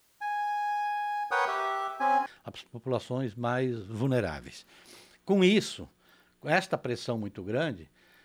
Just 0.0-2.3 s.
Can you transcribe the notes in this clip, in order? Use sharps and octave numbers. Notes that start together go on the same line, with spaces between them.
G#5
A#4 B4 C#5 F#5 G5 D#6
G4 E5
C4 C#4 G#5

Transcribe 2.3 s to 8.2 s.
as populações mais vulneráveis. Com isso, com esta pressão muito grande,